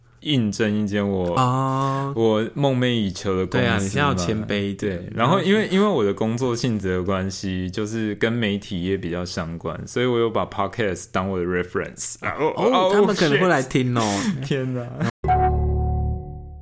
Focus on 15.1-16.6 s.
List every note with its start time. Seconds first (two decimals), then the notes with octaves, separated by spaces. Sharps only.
15.24 D1 F#4 F#5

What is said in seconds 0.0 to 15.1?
应征一间我、啊，我梦寐以求的公司对啊，你先要嘛谦卑对，然后因为因为我的工作性质的关系，就是跟媒体业比较相关，所以我有把 podcast 当我的 reference。哦哦，他们可能会来听哦。天哪！